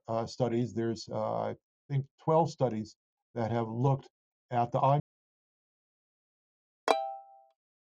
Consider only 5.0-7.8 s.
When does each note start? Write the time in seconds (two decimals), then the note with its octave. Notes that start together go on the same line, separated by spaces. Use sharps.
6.88 E5 G5